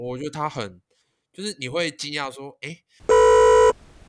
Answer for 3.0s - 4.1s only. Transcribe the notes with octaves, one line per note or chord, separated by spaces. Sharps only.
A4 B4 B5